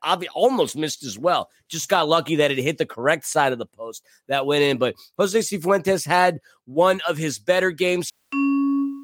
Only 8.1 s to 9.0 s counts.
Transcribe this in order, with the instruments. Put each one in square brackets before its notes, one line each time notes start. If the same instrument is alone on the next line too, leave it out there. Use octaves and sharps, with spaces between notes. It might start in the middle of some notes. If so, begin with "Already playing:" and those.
[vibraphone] C#4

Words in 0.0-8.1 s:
obvi- almost missed as well. Just got lucky that it hit the correct side of the post that went in. But Jose Cifuentes had one of his better games.